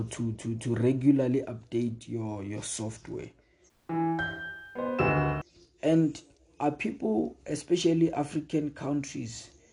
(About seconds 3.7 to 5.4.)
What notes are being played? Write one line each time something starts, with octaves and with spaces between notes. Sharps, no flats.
E3
G6
B3 C5
G#1 D2 F#4 B4 E6 E7